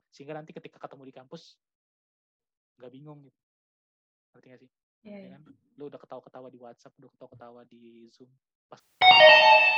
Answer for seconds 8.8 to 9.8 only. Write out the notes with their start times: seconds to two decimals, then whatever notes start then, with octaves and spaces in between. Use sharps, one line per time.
9.02 F#5
9.11 A#5
9.20 D#5
9.29 A5